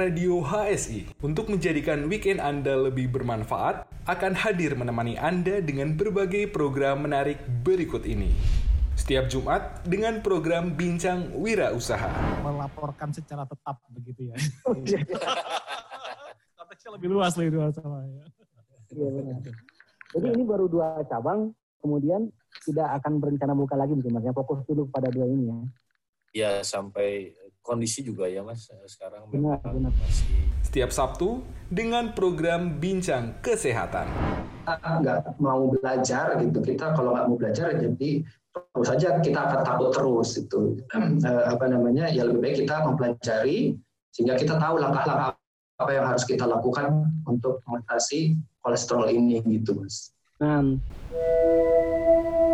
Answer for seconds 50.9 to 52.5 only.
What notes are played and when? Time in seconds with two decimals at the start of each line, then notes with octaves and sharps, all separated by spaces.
51.11 B4 E5
51.42 E4
51.73 E4
52.04 E4
52.35 E4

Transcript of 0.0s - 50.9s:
Radio HSI, untuk menjadikan weekend Anda lebih bermanfaat, akan hadir menemani Anda dengan berbagai program menarik berikut ini. Setiap Jumat dengan program Bincang Wira Usaha. Melaporkan secara tetap begitu ya. Konteksnya lebih luas lagi dua sama ya. Iya benar. Jadi ini baru dua cabang, kemudian tidak akan berencana buka lagi mungkin. Fokus dulu pada dua ini ya. Ya sampai kondisi juga ya mas sekarang benar, benar. masih setiap Sabtu dengan program bincang kesehatan. Nggak mau belajar gitu. Kita kalau nggak mau belajar jadi terus saja kita akan takut terus itu eh, apa namanya? Ya lebih baik kita mempelajari sehingga kita tahu langkah-langkah apa yang harus kita lakukan untuk mengatasi kolesterol ini gitu mas.